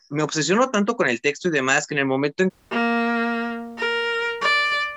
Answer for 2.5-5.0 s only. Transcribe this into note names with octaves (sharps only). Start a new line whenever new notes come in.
A#3
A#4
D5